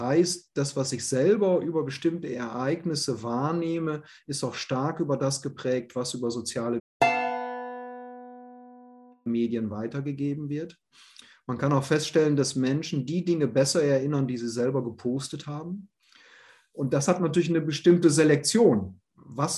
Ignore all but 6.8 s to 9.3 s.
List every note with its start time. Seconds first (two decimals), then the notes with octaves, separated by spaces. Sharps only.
7.01 B3 F5 A5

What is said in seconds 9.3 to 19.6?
Medien weitergegeben wird. Man kann auch feststellen, dass Menschen die Dinge besser erinnern, die sie selber gepostet haben. Und das hat natürlich eine bestimmte Selektion. Was